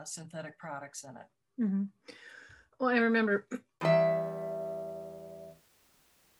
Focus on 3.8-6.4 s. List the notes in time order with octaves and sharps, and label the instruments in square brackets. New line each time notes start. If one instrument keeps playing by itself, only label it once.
[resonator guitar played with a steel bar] E2 G3 E5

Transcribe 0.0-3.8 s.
synthetic products in it. Mm-hmm. Well, I remember